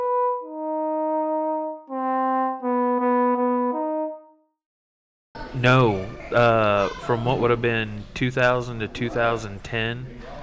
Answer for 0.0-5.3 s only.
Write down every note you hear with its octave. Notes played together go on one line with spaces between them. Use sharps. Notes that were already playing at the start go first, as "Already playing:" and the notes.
Already playing: B4
D#4
C4
B3
B3
B3
D#4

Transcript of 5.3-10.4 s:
No, uh, from what would have been 2000 to 2010,